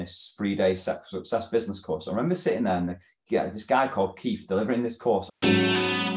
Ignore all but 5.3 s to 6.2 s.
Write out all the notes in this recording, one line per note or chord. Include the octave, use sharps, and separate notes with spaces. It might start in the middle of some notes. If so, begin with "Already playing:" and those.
G#2 F#3 A3 C#4
B3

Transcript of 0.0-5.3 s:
this three day success business course. I remember sitting there and the, yeah, this guy called Keith delivering this course.